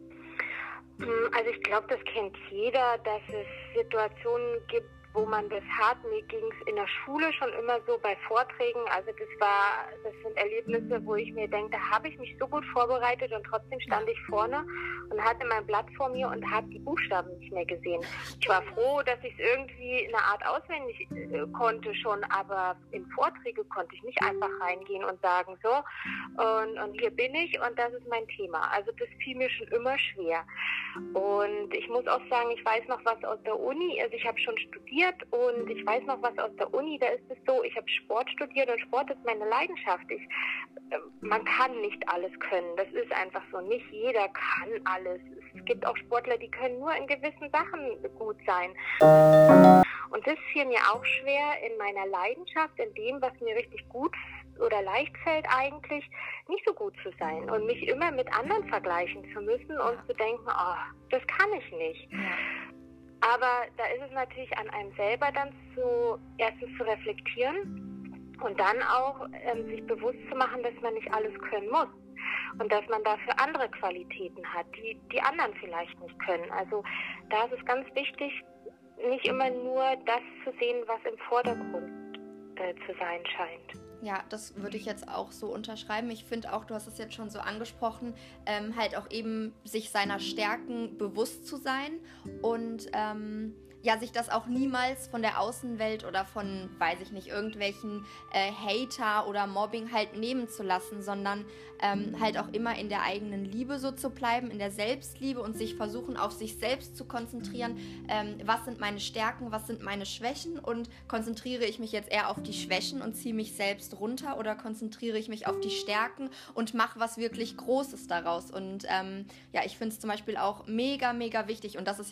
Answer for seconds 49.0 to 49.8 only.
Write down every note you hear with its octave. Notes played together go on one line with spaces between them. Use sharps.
D#3 D#5
D#5
F#3 C#4
F#5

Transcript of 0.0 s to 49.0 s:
Also ich glaube, das kennt jeder, dass es Situationen gibt, wo man das hat. Mir ging es in der Schule schon immer so bei Vorträgen. Also das war, das sind Erlebnisse, wo ich mir denke, da habe ich mich so gut vorbereitet und trotzdem stand ich vorne und hatte mein Blatt vor mir und habe die Buchstaben nicht mehr gesehen. Ich war froh, dass ich es irgendwie in einer Art auswendig äh, konnte schon, aber in Vorträge konnte ich nicht einfach reingehen und sagen, so, und, und hier bin ich und das ist mein Thema. Also das fiel mir schon immer schwer. Und ich muss auch sagen, ich weiß noch was aus der Uni. Also ich habe schon studiert und ich weiß noch was aus der Uni. Da ist es so, ich habe Sport studiert und Sport ist meine Leidenschaft. Ich, äh, man kann nicht alles können. Das ist einfach so. Nicht jeder kann alles. Es gibt auch Sportler, die können nur in gewissen Sachen gut sein.